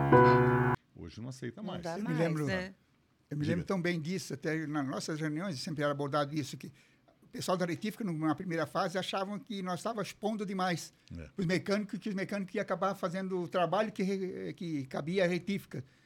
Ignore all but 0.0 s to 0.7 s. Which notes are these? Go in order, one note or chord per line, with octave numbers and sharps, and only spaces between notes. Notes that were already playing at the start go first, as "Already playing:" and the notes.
Already playing: C#2
B2 B4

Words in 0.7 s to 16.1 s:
hoje não aceita Não mais. dá Eu me mais, lembro- né? Eu me lembro tão bem disso, até nas nossas reuniões sempre era abordado isso, que pessoal da retífica, na primeira fase, achavam que nós estávamos expondo demais É. os mecânicos, que os mecânicos iam acabar fazendo o trabalho que, que cabia à retífica.